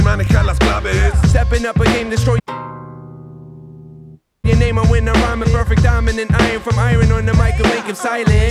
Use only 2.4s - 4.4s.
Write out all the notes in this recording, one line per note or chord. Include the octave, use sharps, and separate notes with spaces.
D#2 B2 C5 A#5